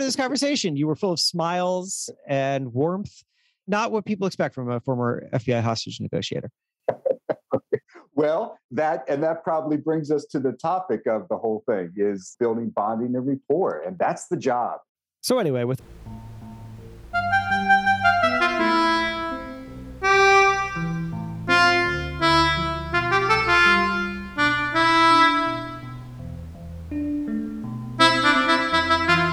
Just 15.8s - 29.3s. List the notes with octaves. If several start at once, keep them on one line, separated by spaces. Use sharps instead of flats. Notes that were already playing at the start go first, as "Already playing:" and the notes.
Already playing: A1
A2
A2
A1
G2 F5
G5
G3 G5
G5
G2 G5
F5
B3 E5
F4
A3 E4
B1
C4
B1
B1 G4
B1
E3
A2
C4 F4
D2
D2 E4
F3
B2 F4
G4
C2 A4
F4
G3
C2
B2 D4
B2 E4
D4
B2
B2
E2
E2
D4
A3
B2
C4 E4
D4
C4
E4
F2 E4
E4
E3 F4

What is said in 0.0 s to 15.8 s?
this conversation, you were full of smiles and warmth. Not what people expect from a former FBI hostage negotiator. Well, that and that probably brings us to the topic of the whole thing is building bonding and rapport. And that's the job. So anyway, with